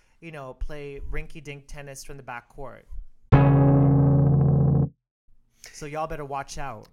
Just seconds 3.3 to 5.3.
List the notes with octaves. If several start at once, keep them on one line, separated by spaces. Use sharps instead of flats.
E1 C#3 C#4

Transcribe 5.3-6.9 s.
So y'all better watch out.